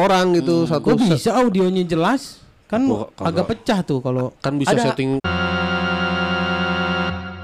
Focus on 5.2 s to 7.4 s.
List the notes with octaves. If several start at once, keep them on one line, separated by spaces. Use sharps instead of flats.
F2 F#3 F6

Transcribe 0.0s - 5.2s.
orang gitu satu Kok bisa audionya jelas? Kan Oh, kalau- agak pecah tuh kalau kan bisa Ada, setting